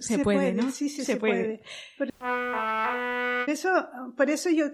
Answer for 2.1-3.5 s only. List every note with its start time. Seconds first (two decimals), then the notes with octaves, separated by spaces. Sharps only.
2.22 B3
2.53 A3
2.85 B3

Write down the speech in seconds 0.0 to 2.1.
se, puede, ¿no? Sí, sí, se, puede. Por